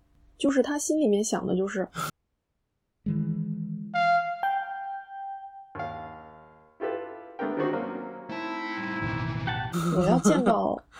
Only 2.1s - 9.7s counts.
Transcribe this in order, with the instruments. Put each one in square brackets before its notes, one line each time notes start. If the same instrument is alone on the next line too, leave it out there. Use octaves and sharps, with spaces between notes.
[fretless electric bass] D#3 E3 G#3
[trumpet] F5
[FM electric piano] G5
[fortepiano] D#2 F5
E4 F4 G4 A4 B4
A3 B3 D4 G4 A#4 G5
D#3 C4 D4 D#4 F#4 C5
F#3 A#3 C4 C#4
[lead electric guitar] A3 A5 [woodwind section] C4 D#4 E4
[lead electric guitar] A2 G3
[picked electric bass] A1 F2 B2 [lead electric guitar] D#3 E3
[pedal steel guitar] G4 F#5 A5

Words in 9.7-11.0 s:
我要见到